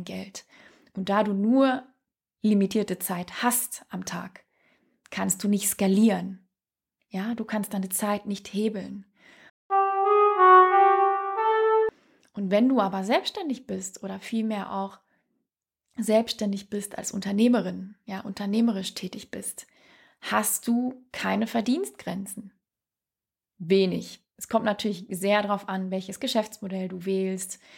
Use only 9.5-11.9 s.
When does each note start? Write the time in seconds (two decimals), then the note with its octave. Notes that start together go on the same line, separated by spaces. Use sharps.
9.71 G4
10.04 G#4
10.37 F#4
10.71 G4
11.37 A4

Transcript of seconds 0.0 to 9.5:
Geld. Und da du nur limitierte Zeit hast am Tag, kannst du nicht skalieren. Ja, du kannst deine Zeit nicht hebeln.